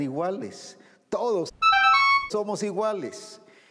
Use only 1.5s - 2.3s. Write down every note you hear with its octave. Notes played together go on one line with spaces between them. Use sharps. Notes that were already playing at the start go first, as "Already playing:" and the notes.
E6
G5
E6
C#6